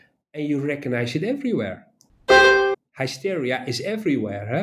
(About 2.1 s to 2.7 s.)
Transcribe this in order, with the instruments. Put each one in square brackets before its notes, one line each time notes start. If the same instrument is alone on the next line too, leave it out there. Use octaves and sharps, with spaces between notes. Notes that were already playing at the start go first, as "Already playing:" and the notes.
[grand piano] G4 [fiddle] C5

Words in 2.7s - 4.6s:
Hysteria is everywhere, eh?